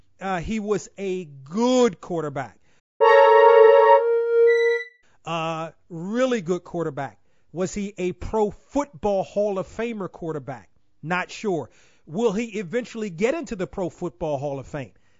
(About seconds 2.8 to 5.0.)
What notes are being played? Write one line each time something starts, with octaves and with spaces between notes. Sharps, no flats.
A4 A#4 C#5 A#5
B6